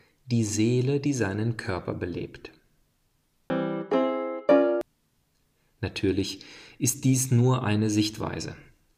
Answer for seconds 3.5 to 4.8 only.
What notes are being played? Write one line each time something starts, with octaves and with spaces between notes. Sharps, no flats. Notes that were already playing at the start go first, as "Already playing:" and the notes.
Already playing: E3 G3 C4
C4 E4 G#4
C#4 F4 A#4 D5